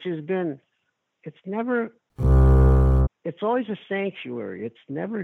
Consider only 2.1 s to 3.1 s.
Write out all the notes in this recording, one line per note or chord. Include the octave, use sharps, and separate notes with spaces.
C2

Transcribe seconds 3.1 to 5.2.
it's always a sanctuary. It's never